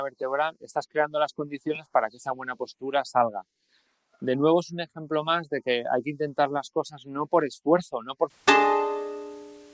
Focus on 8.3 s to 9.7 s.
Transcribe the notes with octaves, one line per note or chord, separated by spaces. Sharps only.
D4 G#4 D#5 A5 C6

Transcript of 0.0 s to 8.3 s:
vertebral, estás creando las condiciones para que esa buena postura salga. De nuevo es un ejemplo más de que hay que intentar las cosas no por esfuerzo, no por